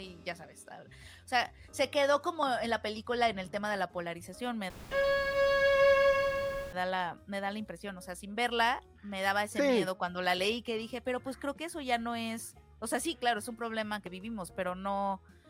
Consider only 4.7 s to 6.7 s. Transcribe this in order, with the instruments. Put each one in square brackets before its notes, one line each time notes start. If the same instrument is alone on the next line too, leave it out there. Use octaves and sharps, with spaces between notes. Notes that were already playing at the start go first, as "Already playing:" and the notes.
[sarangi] C#5
C#5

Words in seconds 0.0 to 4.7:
y ya sabes, o sea, se quedó como en la película en el tema de la polarización, me